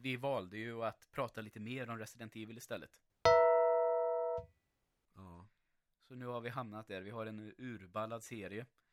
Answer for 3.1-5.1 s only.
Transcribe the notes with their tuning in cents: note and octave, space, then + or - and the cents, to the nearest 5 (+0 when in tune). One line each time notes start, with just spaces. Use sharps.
B4 -25 E5 +0 A#5 +0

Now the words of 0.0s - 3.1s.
vi valde ju att prata lite mer om Resident Evil istället.